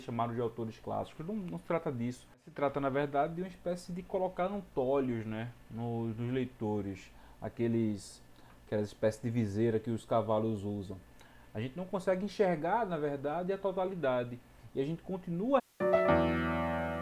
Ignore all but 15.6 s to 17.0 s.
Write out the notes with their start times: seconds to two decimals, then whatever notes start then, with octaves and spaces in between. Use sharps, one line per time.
15.80 F#3 D5
15.93 E5
16.05 E2 D5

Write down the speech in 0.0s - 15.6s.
chamados de autores clássicos, não, não se trata disso. Se trata, na verdade, de uma espécie de colocar tolhos né, nos, nos leitores, aqueles, aquelas espécies de viseira que os cavalos usam. A gente não consegue enxergar, na verdade, a totalidade. E a gente continua